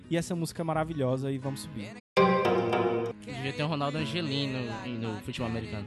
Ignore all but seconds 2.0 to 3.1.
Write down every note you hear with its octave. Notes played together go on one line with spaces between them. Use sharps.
G3 C5
A#2
A#2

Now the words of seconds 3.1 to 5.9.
Devia ter um Ronaldo Angelino no, no futebol americano.